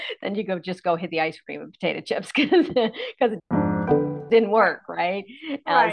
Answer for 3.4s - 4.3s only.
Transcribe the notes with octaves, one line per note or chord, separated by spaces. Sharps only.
F2 G#2 D4
D3 B3 B4 G5